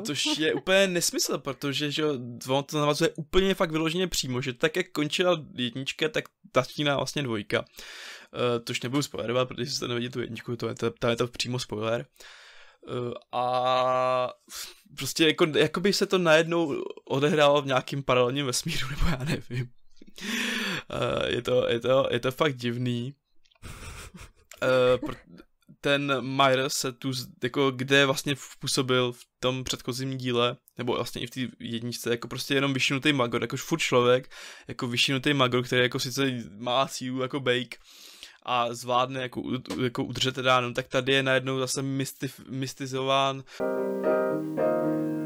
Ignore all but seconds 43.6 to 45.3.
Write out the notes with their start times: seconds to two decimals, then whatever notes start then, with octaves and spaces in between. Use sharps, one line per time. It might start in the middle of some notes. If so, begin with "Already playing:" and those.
Already playing: G3 C4 G4 A#4 D#5
43.77 G3
44.04 C4 G4 A#4 D#5
44.30 D#3
44.57 A#3 F4 C5 D#5
44.83 D#3